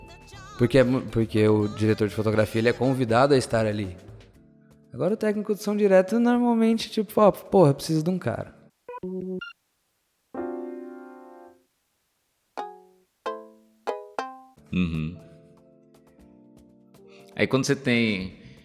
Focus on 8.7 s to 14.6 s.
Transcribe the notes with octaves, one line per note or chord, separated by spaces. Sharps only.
B4
F#3
F#3
F6
C4 D4 F4 F#4
F#3 G#4
A3 E4 C5
G#4 B4 D#5
C4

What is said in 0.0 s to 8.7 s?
Porque, é porque o diretor de fotografia ele é convidado a estar ali. Agora o técnico de som direto normalmente, tipo, ó, porra, preciso de um cara.